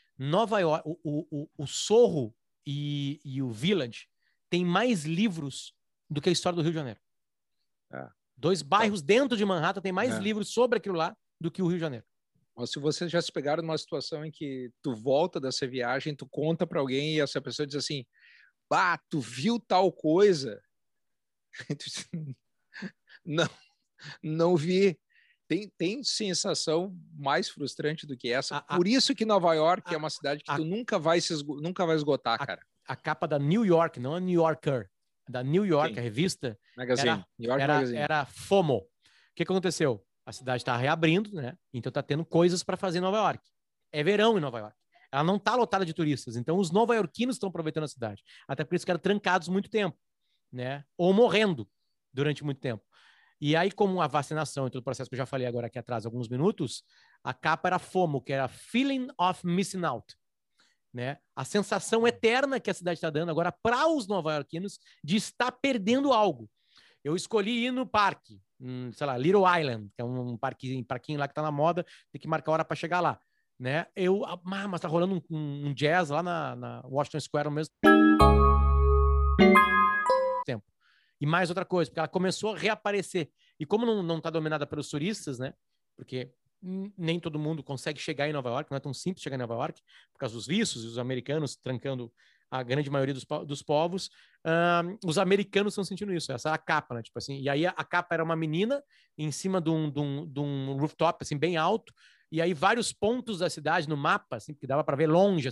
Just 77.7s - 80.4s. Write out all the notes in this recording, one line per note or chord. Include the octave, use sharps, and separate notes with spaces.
A3 D#4 G4 E6 G#6
C#2 G#4 C#6 D#6
G3 A3 F#4 D5 C7
C6 D#6 G#6
C5 B5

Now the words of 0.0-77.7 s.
Nova York, o, o, o, o Sorro e, e o Village tem mais livros do que a história do Rio de Janeiro. É. Dois bairros dentro de Manhattan tem mais é. livros sobre aquilo lá do que o Rio de Janeiro. Mas se vocês já se pegaram numa situação em que tu volta dessa viagem, tu conta para alguém e essa pessoa diz assim: "Bah, tu viu tal coisa?" Não, não vi. Tem, tem sensação mais frustrante do que essa. A, Por isso que Nova York a, é uma cidade que a, tu nunca vai, se nunca vai esgotar, cara. A capa da New York, não a New Yorker, da New York, Sim. a revista, Magazine. Era, New York era, Magazine. era FOMO. O que aconteceu? A cidade está reabrindo, né? Então tá tendo coisas para fazer em Nova York. É verão em Nova York. Ela não está lotada de turistas. Então os nova-iorquinos estão aproveitando a cidade. Até por isso que eram trancados muito tempo, né? Ou morrendo durante muito tempo. E aí, como a vacinação e todo o processo que eu já falei agora aqui atrás, alguns minutos, a capa era FOMO, que era Feeling of Missing Out. Né? A sensação eterna que a cidade está dando agora para os nova-iorquinos de estar perdendo algo. Eu escolhi ir no parque, um, sei lá, Little Island, que é um parquinho, parquinho lá que está na moda, tem que marcar hora para chegar lá. Né? Eu, ah, mas tá rolando um, um jazz lá na, na, Washington Square ao mesmo